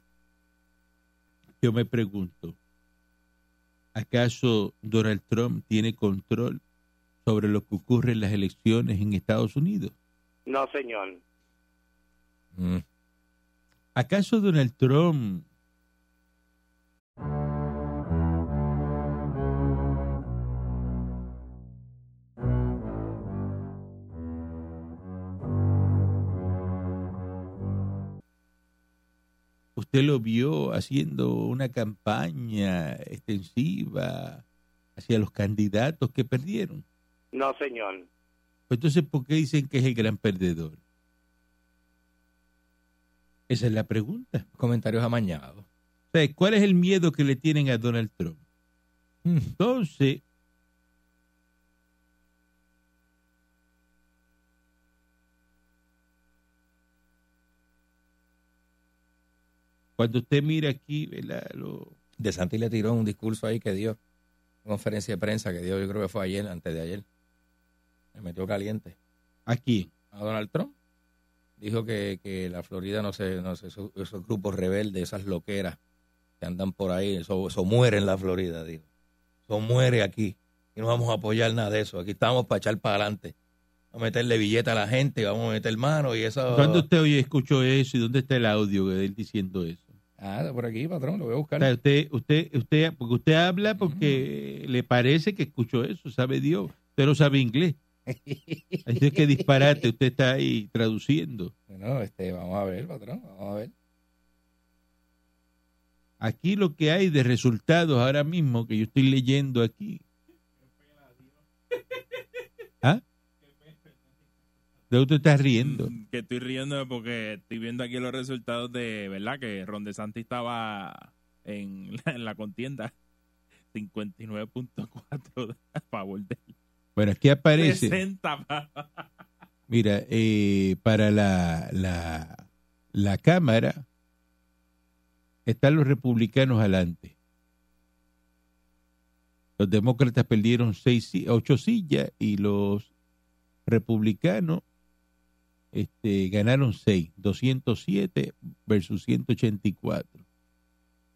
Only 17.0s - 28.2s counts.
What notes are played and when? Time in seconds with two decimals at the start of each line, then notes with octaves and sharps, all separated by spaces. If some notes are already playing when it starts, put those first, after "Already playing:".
17.19 D2 D3
18.05 E2 E3
18.49 D2 D3
19.35 C#2 C#3
20.21 B1 B2
22.38 B1 B2
22.81 A1 A2
23.24 G1 G2
24.10 E2
24.97 F#2
25.40 G1 G2
26.26 F#2
27.13 F#2
27.57 G1 G2